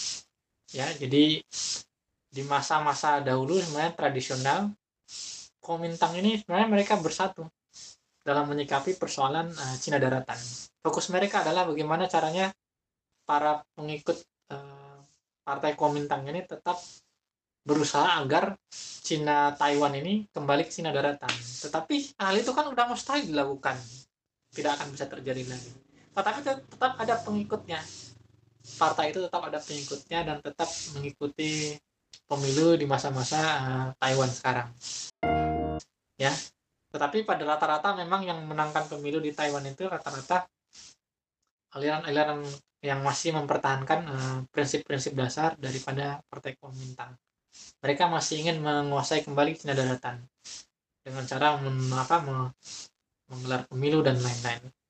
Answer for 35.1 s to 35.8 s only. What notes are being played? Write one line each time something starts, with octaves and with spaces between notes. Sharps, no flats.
D#2 F5
D#3